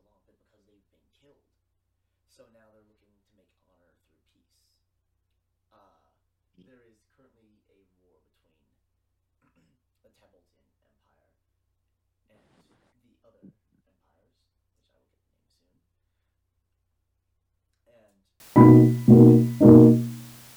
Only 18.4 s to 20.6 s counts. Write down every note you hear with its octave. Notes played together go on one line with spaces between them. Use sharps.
B2 A#3 D#4 B5
B2 A#3 D#4
B2 A#3 D#4